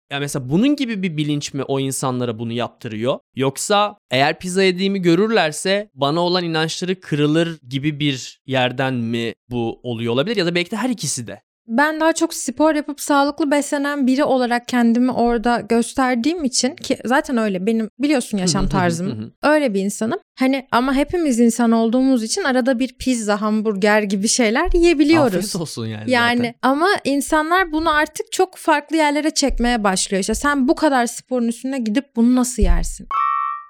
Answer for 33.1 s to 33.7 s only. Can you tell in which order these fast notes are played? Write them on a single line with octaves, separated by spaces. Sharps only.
C#6 E6 D6 A#6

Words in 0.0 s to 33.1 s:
Ya mesela bunun gibi bir bilinç mi o insanlara bunu yaptırıyor? Yoksa eğer pizza yediğimi görürlerse bana olan inançları kırılır gibi bir yerden mi bu oluyor olabilir? Ya da belki de her ikisi de. Ben daha çok spor yapıp sağlıklı beslenen biri olarak kendimi orada gösterdiğim için ki zaten öyle benim biliyorsun yaşam tarzım. öyle bir insanım. Hani ama hepimiz insan olduğumuz için arada bir pizza, hamburger gibi şeyler yiyebiliyoruz. Afiyet olsun yani, Yani zaten. ama insanlar bunu artık çok farklı yerlere çekmeye başlıyor. İşte sen bu kadar sporun üstüne gidip bunu nasıl yersin?